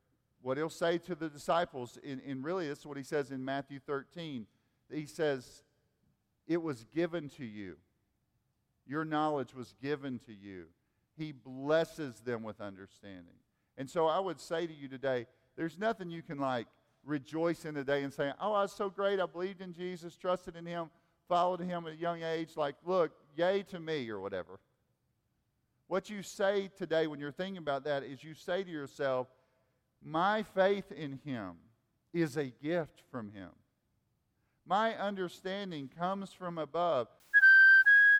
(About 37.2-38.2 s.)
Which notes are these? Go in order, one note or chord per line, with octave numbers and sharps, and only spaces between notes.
G#6
G6
G#6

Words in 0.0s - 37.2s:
what he'll say to the disciples, in, in really, this is what he says in Matthew 13. He says, It was given to you. Your knowledge was given to you. He blesses them with understanding. And so I would say to you today, there's nothing you can like rejoice in today and say, Oh, I was so great. I believed in Jesus, trusted in him, followed him at a young age. Like, look, yay to me, or whatever. What you say today when you're thinking about that is you say to yourself, my faith in Him is a gift from Him. My understanding comes from above.